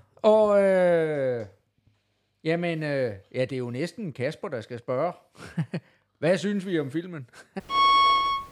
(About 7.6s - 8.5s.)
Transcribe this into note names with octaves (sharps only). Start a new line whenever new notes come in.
C#6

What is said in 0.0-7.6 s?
Og øh, jamen, øh, ja, det er jo næsten Kasper, der skal spørge. Hvad synes vi om filmen?